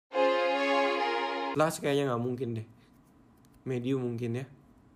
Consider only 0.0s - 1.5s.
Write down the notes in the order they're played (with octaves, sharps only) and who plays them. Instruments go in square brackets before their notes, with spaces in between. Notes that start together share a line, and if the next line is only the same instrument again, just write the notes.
[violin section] C#4 F4 G#4 C5
C#5
A#4